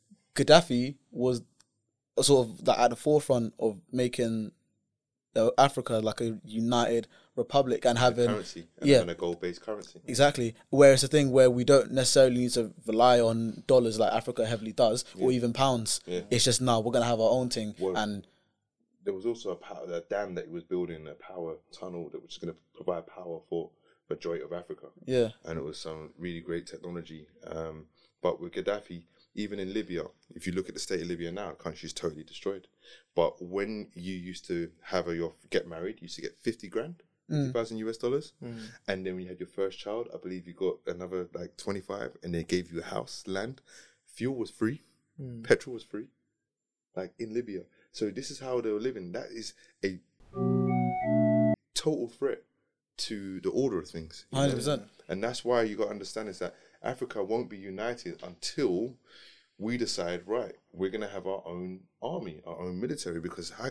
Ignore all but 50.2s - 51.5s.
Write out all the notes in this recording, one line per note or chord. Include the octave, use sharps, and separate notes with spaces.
B2 F#3 B3 G4
F#5
B2 A3 D4 E5